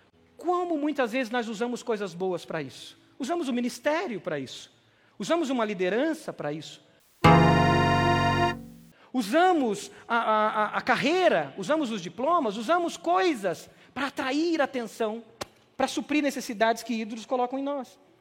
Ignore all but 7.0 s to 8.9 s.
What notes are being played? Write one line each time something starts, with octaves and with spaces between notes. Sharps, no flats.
F#1 E3 F4 G#4 C5 A#5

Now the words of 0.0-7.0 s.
Como muitas vezes nós usamos coisas boas para isso? Usamos o ministério para isso. Usamos uma liderança para isso.